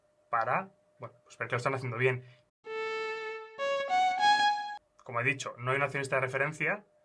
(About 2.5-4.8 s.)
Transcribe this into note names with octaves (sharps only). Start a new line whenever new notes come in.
A4
C#5
F#5
G#5